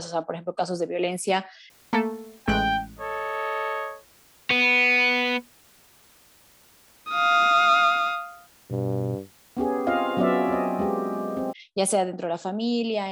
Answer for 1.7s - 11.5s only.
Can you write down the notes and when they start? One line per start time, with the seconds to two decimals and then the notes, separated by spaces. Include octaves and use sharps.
1.93 A3 A#3 A4
2.48 A1 G#3 G5 F#6
3.00 A4 C#5 D#5
4.50 B3
7.11 F5 D#6
8.70 G2 B2
9.57 B3 C#4 G4 G#4
9.87 C4 F4 C5 D#5 F5
10.17 F#3 B3 C#4 F4 D5 E5
10.48 C4 D#5
10.79 G#3 G4
11.37 C4